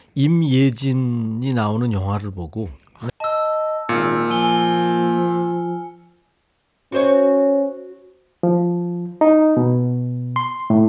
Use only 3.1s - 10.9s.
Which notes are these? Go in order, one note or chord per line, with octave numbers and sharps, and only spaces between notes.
D#5 A5 E6
G#1 A#2 A#3 F6 C#7
F3 G#5 G7
C#4 F#4 C5 C#5
F3
D#4
B2
C6
A2